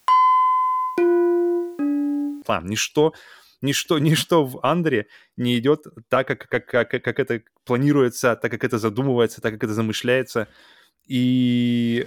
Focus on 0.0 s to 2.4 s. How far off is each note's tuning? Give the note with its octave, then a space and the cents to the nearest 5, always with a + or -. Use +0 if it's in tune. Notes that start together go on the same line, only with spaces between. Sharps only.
C6 -45
F4 -5
D4 -30